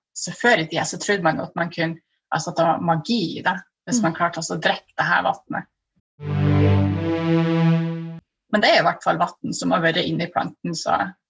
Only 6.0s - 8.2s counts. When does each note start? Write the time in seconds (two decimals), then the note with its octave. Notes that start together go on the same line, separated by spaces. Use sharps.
6.18 G2 D3
6.86 E3